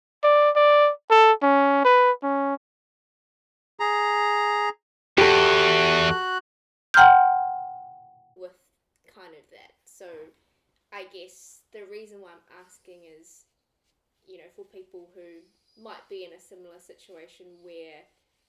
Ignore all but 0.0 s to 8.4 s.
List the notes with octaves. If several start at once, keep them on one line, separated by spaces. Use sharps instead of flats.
D5
D5
A4
C#4
B4
C#4
G#4 A#5
E2 F#4 G4 A4 F#6
F#5 G5 A#5 C6 F6 G6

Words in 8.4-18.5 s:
with kind of that? So, I guess the reason why I'm asking is, you know, for people who might be in a similar situation where